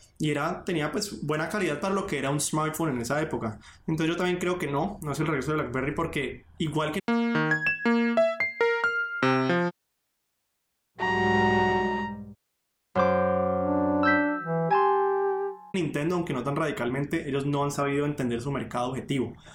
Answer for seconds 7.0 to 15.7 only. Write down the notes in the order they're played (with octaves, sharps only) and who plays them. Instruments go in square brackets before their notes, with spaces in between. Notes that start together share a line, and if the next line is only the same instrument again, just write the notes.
[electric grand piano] A#3
D#3
G#6
E7
A#3
E5
C7
A#4
F6
C3
F3
[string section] B1 G#2 G3 [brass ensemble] F#3 F#4 [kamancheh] A#5
[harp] F#2 C5 D6
[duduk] D4
[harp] E6 G6 B6
[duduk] E3
[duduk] G4 [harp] G#5 A5 C6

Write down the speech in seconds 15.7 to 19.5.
Nintendo, aunque no tan radicalmente, ellos no han sabido entender su mercado objetivo.